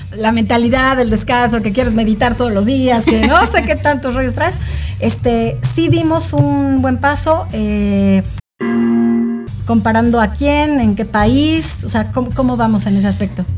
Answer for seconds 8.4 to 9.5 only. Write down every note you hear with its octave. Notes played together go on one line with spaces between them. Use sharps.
A#3 F4 G4